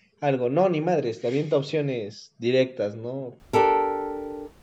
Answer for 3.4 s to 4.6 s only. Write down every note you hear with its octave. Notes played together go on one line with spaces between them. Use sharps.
D4 G4 A4 A#4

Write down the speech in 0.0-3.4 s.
algo, no, ni madres, te avienta opciones directas, ¿no?